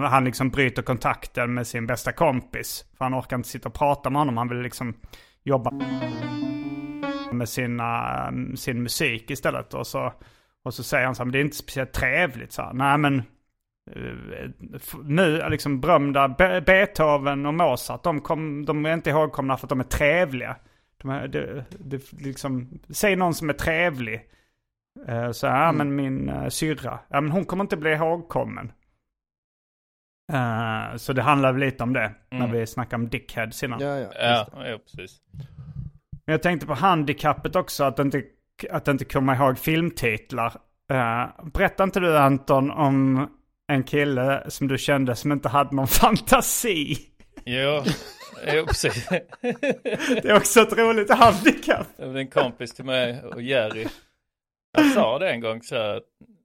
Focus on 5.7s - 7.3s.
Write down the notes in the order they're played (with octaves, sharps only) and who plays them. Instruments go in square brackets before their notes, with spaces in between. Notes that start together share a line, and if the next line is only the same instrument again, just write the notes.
[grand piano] C#3
[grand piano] C3 [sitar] B3
[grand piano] C3
[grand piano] B2 [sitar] D#4
[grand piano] A#2
[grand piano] B2 [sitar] D4
[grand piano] C3
C#3
[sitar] C#4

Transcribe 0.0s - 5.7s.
han liksom bryter kontakten med sin bästa kompis. För han orkar inte sitta och prata med honom. Han vill liksom jobba